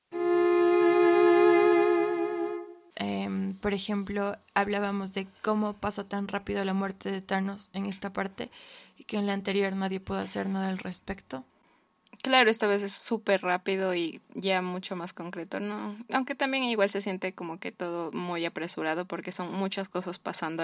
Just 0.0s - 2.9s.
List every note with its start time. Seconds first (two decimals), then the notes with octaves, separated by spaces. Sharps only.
0.16 F4 G#4